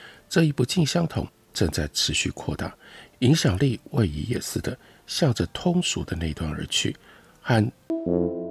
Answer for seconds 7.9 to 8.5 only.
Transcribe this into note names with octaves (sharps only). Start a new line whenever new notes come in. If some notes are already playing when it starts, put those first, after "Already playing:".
Already playing: E4
F2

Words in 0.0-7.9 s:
这一不尽相同正在持续扩大，影响力位移也似的。”向着通俗的那端而去，和